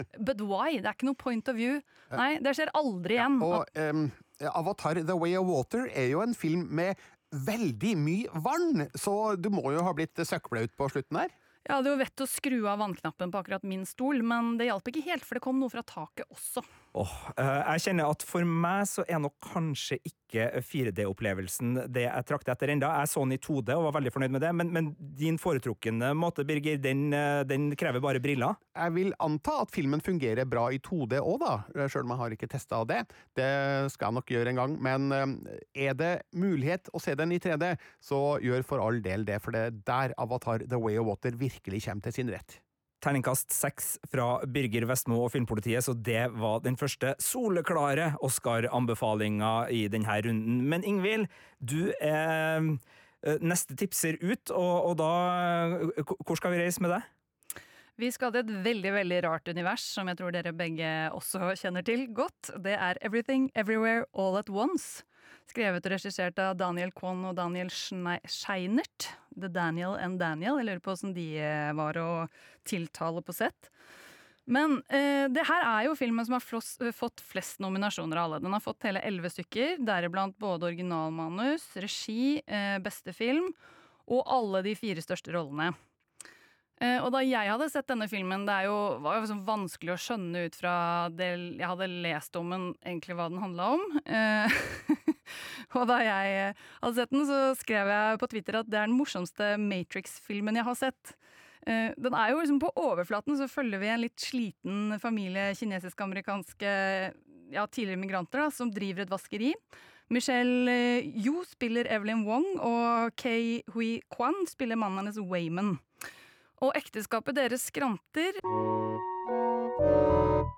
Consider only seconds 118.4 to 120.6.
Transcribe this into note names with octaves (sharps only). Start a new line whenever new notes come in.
A2 F#4 A#5 C#6
A#3 F#4 B4 F#5
F1 D3 F#3 D#4 D5
E1 B5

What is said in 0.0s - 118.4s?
But why? Det er ikke noe point of view. Nei, det skjer aldri igjen. Og um, Avatar The Way of Water er jo en film med veldig mye vann, så du må jo ha blitt søkkblaut på slutten der. Jeg hadde jo vett å skru av vannknappen på akkurat min stol, men det hjalp ikke helt, for det kom noe fra taket også. Eh, jeg kjenner at for meg så er nok kanskje ikke 4D-opplevelsen det jeg trakter etter enda. Jeg så den i 2D og var veldig fornøyd med det, men, men din foretrukne måte, Birger, den, eh, den krever bare briller. Jeg vil anta at filmen fungerer bra i 2D òg, da, sjøl om jeg har ikke testa det. Det skal jeg nok gjøre en gang, men er det mulighet å se den i 3D, så gjør for all del det, for det er der Avatar The Way of Water virkelig kommer til sin rett. Terningkast seks fra Birger Vestmo og Filmpolitiet, så det var den første soleklare Oscar-anbefalinga i denne runden. Men Ingvild, du er eh, neste tipser ut, og, og da eh, Hvor skal vi reise med deg? Vi skal til et veldig veldig rart univers, som jeg tror dere begge også kjenner til godt. Det er Everything Everywhere All At Once. Skrevet og regissert av Daniel Kwon og Daniel Scheinert. The Daniel and Daniel. Jeg lurer på åssen de eh, var å tiltale på sett. Men eh, det her er jo filmen som har floss, eh, fått flest nominasjoner av alle. Den har fått hele elleve stykker, deriblant både originalmanus, regi, eh, beste film og alle de fire største rollene. Eh, og da jeg hadde sett denne filmen, det jo, var jo sånn vanskelig å skjønne ut fra det jeg hadde lest om den, egentlig hva den handla om. Og da jeg eh, hadde sett den, så skrev jeg på Twitter at det er den morsomste Matrix-filmen jeg har sett. Eh, den er jo liksom På overflaten så følger vi en litt sliten familie kinesisk-amerikanske ja, tidligere migranter da, som driver et vaskeri. Michelle eh, Yu spiller Evelyn Wong, og Kei Hui Kwan spiller mannen hennes Wayman. Og ekteskapet deres skranter.